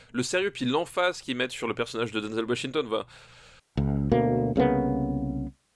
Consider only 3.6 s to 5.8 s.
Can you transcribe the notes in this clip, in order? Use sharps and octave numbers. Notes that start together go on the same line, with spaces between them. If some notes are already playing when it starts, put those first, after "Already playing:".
C#2
D2 B2 A#3
C2 C#3 A#3 B3